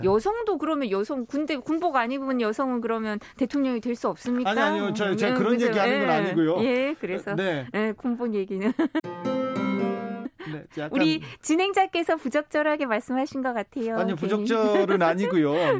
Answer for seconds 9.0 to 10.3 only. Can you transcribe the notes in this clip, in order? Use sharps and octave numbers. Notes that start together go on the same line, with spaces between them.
F3
C4
G3
A#3